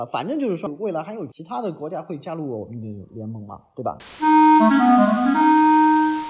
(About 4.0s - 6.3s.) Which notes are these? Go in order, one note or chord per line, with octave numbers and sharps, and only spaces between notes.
D#4
A3
C#4
B3
G#3
A3
B3
C#4
D#4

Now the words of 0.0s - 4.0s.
反正就是说，未来还有其他的国家会加入我们的联盟嘛，对吧？